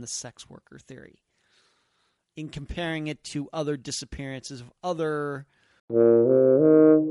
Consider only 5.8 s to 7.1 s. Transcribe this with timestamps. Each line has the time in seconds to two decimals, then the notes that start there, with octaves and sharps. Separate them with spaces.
5.92 A#2
6.27 C3
6.60 D#3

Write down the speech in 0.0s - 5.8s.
the sex worker theory. In comparing it to other disappearances of other